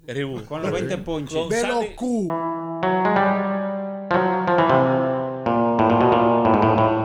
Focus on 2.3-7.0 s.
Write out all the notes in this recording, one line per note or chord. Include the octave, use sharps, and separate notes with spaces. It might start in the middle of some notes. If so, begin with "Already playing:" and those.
Already playing: E3
F#3
G#3
G3
F3
F#3
F3
E3
C3
A#2
A2
A#2
B2
A#2
A2
G#2
A2
A2